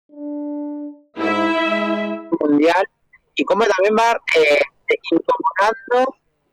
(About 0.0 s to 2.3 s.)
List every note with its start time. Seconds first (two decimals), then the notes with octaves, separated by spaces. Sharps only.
0.12 D4
1.18 G#2 E4 E5
1.64 G#3